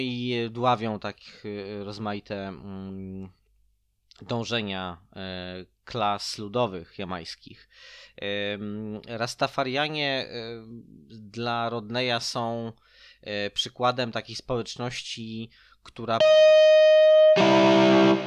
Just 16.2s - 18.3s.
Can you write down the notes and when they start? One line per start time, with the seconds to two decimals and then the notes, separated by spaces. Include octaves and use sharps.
16.21 D#5
17.37 G3 E4